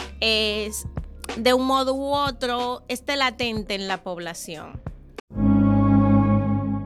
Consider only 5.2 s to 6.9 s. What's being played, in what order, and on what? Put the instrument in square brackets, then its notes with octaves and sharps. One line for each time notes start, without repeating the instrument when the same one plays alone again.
[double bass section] G#1 C#4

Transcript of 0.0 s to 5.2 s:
es, de un modo u otro esté latente en la población.